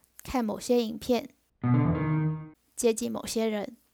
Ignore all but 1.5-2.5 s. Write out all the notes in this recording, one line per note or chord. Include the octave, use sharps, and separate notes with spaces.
B2
D3
E2
D#3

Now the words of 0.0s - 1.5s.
看某些影片，